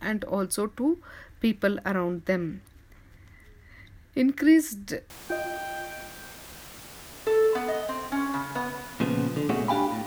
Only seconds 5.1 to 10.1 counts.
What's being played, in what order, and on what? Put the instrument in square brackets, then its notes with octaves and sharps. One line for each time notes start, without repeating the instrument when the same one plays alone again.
[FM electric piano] F4 D#5 [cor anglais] G5
[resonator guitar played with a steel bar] A4
B3
D#5
C4
C#4
C#3
B3
[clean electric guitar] A#2 C#3 F3 B3
D3
A#2 G#3 A3 B3 C#4 F#4
D4 G4 F5 G5 G#5 B5
A2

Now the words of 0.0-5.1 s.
and also to people around them. Increased